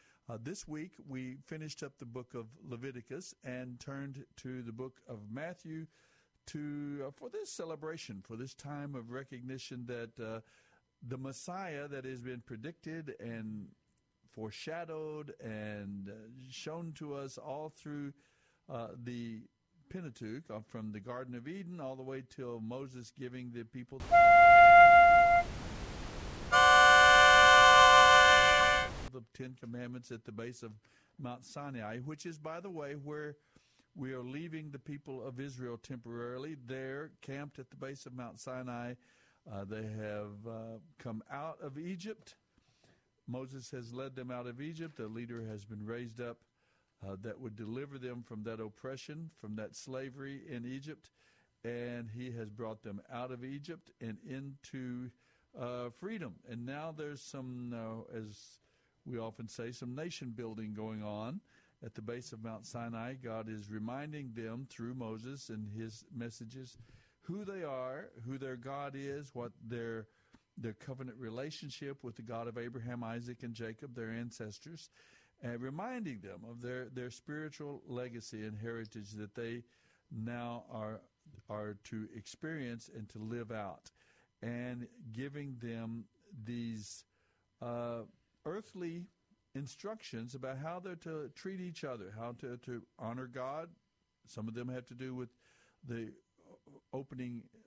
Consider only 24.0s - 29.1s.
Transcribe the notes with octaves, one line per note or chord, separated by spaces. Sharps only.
F5
C5 D5 F#5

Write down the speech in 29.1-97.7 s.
the Ten Commandments at the base of Mount Sinai, which is, by the way, where we are leaving the people of Israel temporarily. They're camped at the base of Mount Sinai. Uh, they have uh, come out of Egypt. Moses has led them out of Egypt. A leader has been raised up uh, that would deliver them from that oppression, from that slavery in Egypt. And he has brought them out of Egypt and into uh, freedom. And now there's some, uh, as we often say, some nation building going on at the base of Mount Sinai. God is reminding them through Moses and his messages who they are, who their God is, what their their covenant relationship with the God of Abraham, Isaac, and Jacob, their ancestors, and reminding them of their, their spiritual legacy and heritage that they now are are to experience and to live out, and giving them these uh, earthly instructions about how they're to treat each other, how to, to honor God. Some of them have to do with the opening